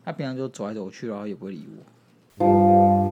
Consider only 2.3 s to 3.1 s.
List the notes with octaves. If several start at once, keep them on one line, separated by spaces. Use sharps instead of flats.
G2 F3